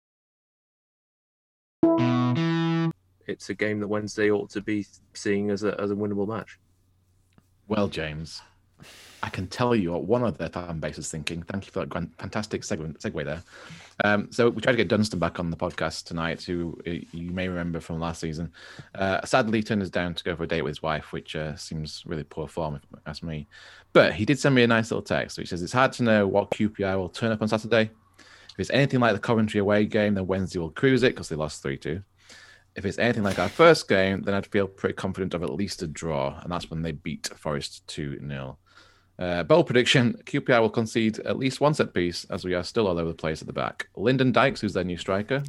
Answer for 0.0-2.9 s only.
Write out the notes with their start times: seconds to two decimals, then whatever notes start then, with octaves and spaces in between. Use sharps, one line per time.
1.83 E4
1.99 B2
2.37 E3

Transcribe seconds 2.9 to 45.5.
it's a game that Wednesday ought to be seeing as a as a winnable match. Well, James, I can tell you what one of their fan base is thinking. Thank you for that grand, fantastic segue, segue there. Um, so we tried to get Dunstan back on the podcast tonight, who uh, you may remember from last season. Uh, sadly, turned us down to go for a date with his wife, which uh, seems really poor form, if you ask me. But he did send me a nice little text, which says it's hard to know what QPR will turn up on Saturday. If it's anything like the Coventry away game, then Wednesday will cruise it because they lost 3 2. If it's anything like our first game, then I'd feel pretty confident of at least a draw, and that's when they beat Forest 2 0. Uh, bold prediction QPR will concede at least one set piece as we are still all over the place at the back. Lyndon Dykes, who's their new striker.